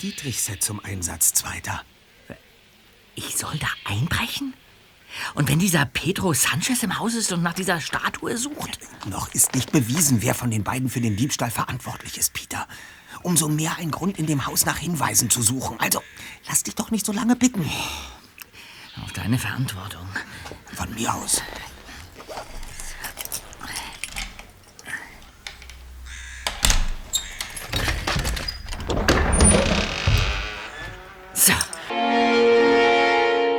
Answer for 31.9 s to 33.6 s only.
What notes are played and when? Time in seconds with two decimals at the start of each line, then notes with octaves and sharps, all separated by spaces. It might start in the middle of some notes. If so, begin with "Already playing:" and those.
Already playing: A#3 C#4 F4 A4
32.11 A#4
32.54 C#4 F4 A4 A#4